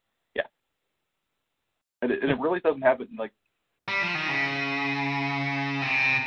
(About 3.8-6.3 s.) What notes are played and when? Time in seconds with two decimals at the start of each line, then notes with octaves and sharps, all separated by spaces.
3.88 G3
4.02 F3
4.15 D#3
4.28 C#3
5.82 C3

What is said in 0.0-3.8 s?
yeah, and it, and it really doesn't have it like